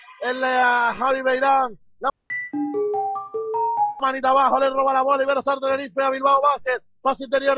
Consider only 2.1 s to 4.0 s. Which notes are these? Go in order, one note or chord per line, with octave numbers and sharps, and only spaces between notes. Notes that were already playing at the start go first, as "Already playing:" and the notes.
B6
D4
G#4
G5
D6
A4
A#5
G#5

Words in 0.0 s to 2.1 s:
El uh, Javi Beirán. La